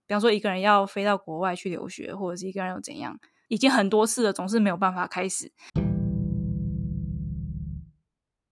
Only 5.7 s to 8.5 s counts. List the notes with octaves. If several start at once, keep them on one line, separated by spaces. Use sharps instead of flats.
D1 A#1 E3 G3